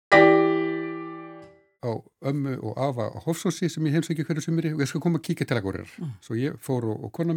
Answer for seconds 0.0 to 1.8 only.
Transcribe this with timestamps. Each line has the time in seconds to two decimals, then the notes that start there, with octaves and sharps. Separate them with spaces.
0.12 E3 G4 D5 D6 A#6 B6